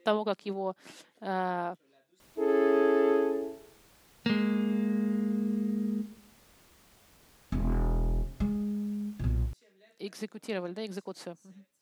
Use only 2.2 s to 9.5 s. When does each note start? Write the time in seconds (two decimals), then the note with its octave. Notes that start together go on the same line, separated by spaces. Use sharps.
2.39 C#4 E4 G#4 A4
4.26 G#3 A#3
7.52 E1
8.40 G#3
9.19 B1 A#2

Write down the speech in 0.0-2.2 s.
того, как его э,